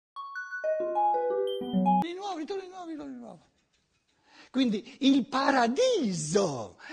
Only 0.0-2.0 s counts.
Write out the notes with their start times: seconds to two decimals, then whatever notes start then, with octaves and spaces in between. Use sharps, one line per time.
0.16 C#6
0.35 F#6
0.51 F#6
0.64 D#5
0.80 F4
0.95 G#5
1.14 B4
1.30 G4
1.47 G7
1.61 B3
1.73 F#3
1.86 G#5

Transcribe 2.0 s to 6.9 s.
di nuovo, ritorni di nuovo, ritorni di nuovo. Quindi il paradiso